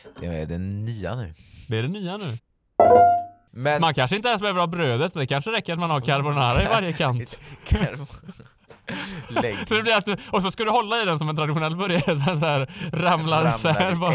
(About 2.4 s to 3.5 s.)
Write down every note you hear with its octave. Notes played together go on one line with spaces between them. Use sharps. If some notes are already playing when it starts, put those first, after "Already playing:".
E5
F5
B4
F5